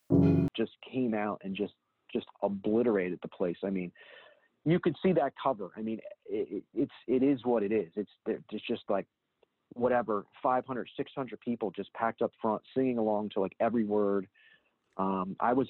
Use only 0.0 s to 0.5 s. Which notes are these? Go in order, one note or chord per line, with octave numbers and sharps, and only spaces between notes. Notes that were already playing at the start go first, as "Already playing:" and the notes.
F#2 C#3 E3 C#4